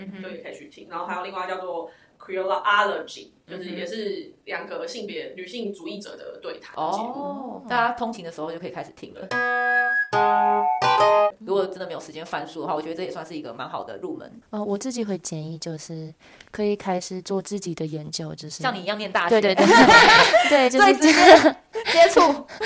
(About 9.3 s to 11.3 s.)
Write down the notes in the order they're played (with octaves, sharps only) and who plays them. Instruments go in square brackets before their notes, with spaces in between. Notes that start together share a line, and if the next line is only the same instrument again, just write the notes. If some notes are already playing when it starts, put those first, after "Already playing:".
[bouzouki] B3 [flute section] G#6
[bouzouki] G#3 [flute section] F#5 A5
[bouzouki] G4 B4 [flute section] A5 A#5 C6
[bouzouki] G#4 D#5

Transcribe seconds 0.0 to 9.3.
就也可以去听。然后还有另外叫做。Queerology 就是也是两个性别女性主义者的对谈哦，大家通勤的时候就可以开始听了。